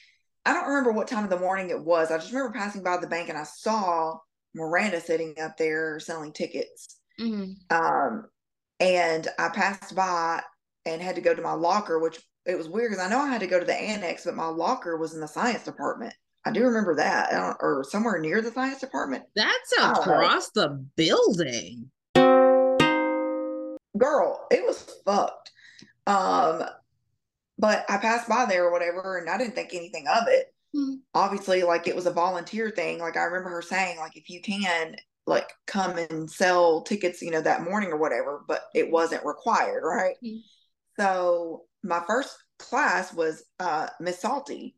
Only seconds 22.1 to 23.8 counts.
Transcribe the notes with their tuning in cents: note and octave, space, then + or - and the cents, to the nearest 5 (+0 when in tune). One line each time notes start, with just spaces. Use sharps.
C4 +0 F#4 +0
D#4 +0 C5 +0